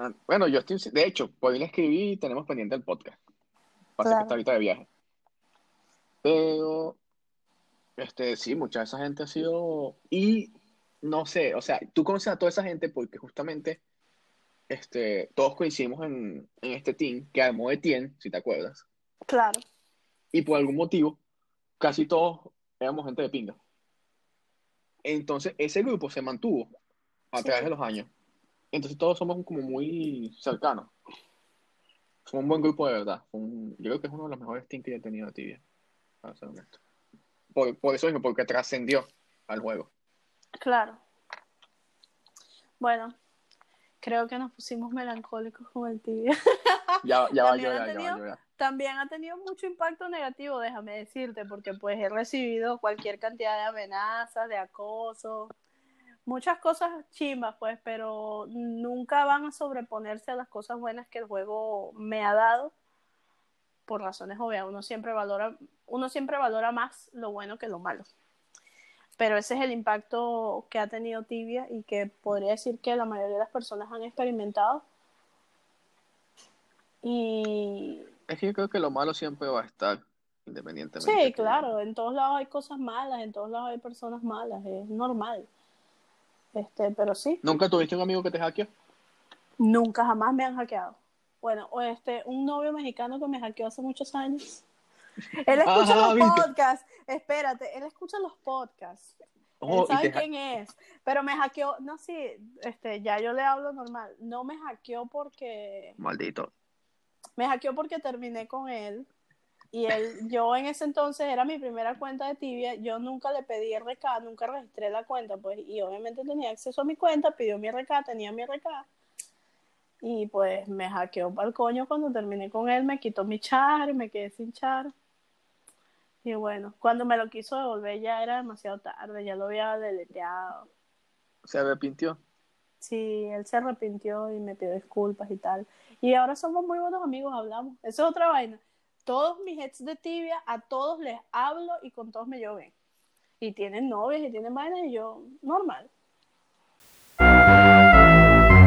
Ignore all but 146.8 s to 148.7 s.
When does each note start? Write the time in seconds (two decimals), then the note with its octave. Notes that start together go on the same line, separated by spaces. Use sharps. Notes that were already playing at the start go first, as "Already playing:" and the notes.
147.20 B1 F5
147.47 G2
147.93 A1 E5
148.49 F#2 C6